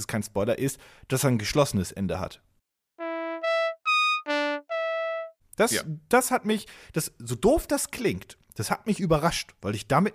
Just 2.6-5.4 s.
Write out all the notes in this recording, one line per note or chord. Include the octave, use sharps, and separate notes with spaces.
E4
E5
D#6
D4
E5